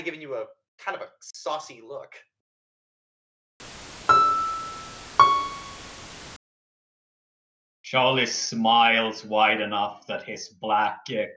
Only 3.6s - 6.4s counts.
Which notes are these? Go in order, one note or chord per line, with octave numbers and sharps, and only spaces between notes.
E6
C#6